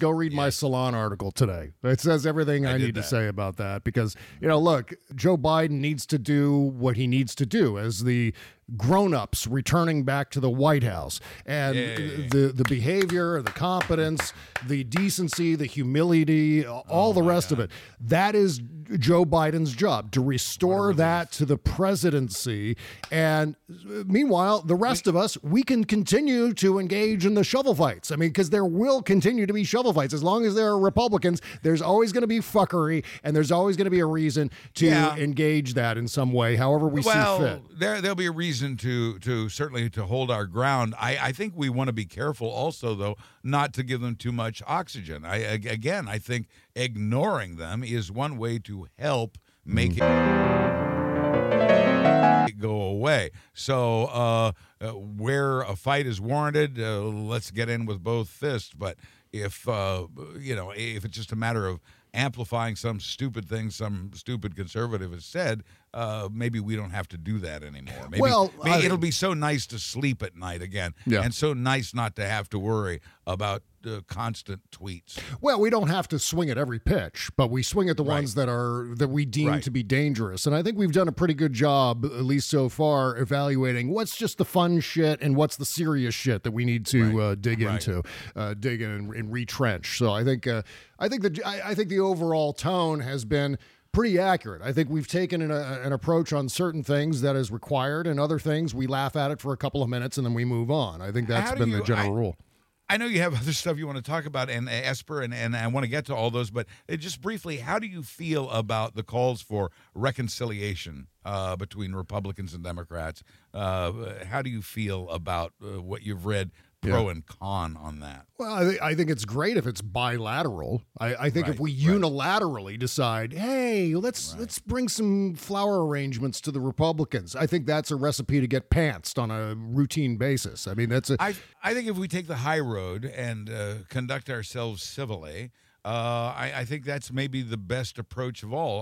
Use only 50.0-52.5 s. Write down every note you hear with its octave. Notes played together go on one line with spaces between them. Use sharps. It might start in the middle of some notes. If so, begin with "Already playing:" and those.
Already playing: E2 C5 D5
B3
G3
B2
F2
D3
D3
D3
D5
A#2 B4 C#5
A3 C5 D5
E5
F#3 C#5 D#5
C4
D#3 E5 F#5
A#3 F#5 G#5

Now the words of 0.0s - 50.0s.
go read my Salon article today. It says everything I, I need to say about that because, you know, look, Joe Biden needs to do what he needs to do as the grown-ups returning back to the White House. And Yay. the the behavior, the competence, the decency, the humility, all the rest of it. That is Joe Biden's job to restore that to the presidency. And uh, meanwhile, the rest of us, we can continue to engage in the shovel fights. I mean, because there will continue to be shovel fights. As long as there are Republicans, there's always going to be fuckery and there's always going to be a reason to Yeah. engage that in some way, however we well, see fit. there there'll be a reason to to certainly to hold our ground. I I think we want to be careful also though not to give them too much oxygen. I again I think ignoring them is one way to help make Mm-hmm.